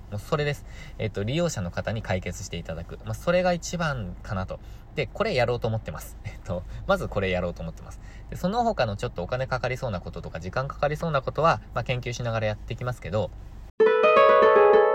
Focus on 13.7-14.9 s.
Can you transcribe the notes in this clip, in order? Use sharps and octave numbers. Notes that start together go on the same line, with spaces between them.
A4
B4
D#5
C#5
B4
A4
G#4
A4